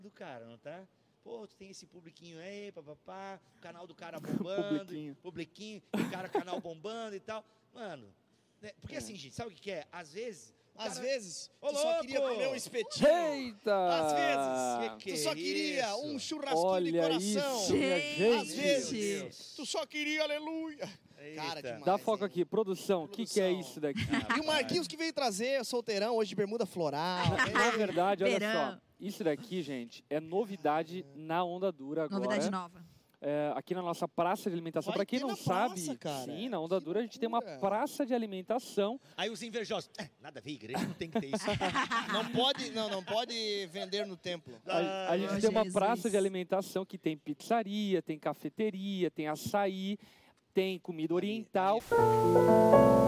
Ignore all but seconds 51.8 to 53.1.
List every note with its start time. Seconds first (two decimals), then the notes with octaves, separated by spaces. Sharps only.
51.92 A#4
51.97 A#2 A4
52.23 F3
52.35 B4
52.48 A3
52.73 C2 C#5